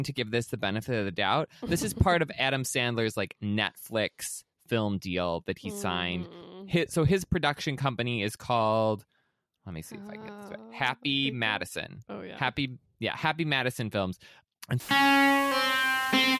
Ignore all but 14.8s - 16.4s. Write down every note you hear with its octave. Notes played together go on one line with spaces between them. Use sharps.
C#4
C4
C4